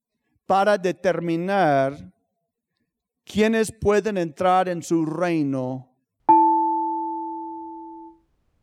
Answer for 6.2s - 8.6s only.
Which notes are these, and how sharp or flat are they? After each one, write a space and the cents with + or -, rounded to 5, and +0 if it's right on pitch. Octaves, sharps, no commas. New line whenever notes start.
E4 +0 A5 +0